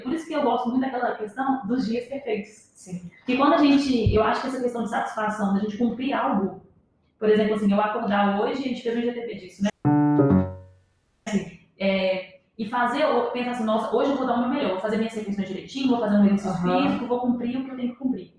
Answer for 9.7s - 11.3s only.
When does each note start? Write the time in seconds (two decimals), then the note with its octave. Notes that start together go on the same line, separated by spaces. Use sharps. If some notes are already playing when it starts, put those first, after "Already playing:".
9.85 D3
10.18 C#3
10.30 F#2